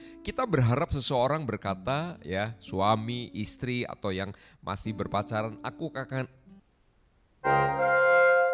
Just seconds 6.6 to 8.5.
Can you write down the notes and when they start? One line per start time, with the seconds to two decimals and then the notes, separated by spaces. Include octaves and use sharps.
7.44 C#2 C#3 A#4 C5 G5
7.78 C5 F5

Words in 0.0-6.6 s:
Kita berharap seseorang berkata ya suami, istri atau yang masih berpacaran aku kangen